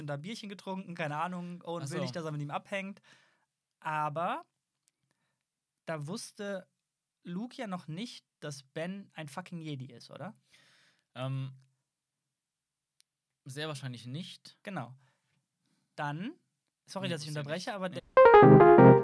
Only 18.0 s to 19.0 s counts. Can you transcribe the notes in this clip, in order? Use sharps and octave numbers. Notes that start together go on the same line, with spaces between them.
C5
A#4
G#4
C3 D#3 G#3 G4
F4 G#4
C3 F3 G#3 G4 A#4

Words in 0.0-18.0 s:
und da Bierchen getrunken, keine Ahnung, Owen Ach will so. nicht, dass er mit ihm abhängt. Aber da wusste Luke ja noch nicht, dass Ben ein fucking Jedi ist, oder? Ähm, sehr wahrscheinlich nicht. Genau. Dann, sorry, Nee, dass ich unterbreche, aber Nee.